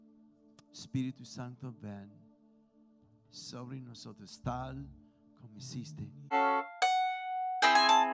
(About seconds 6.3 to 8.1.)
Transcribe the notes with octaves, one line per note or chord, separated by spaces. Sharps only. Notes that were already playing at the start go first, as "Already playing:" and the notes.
Already playing: C#4 F#4 A4 F5
F#5
C4 E4 G#4 G5
G#5
A5